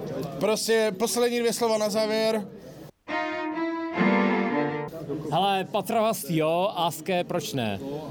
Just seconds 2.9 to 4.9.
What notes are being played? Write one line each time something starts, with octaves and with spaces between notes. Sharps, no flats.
D#4 F4
E4
G3 A#3 B3 F4 A4
D3 A#4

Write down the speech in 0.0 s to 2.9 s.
Prostě poslední dvě slova na závěr.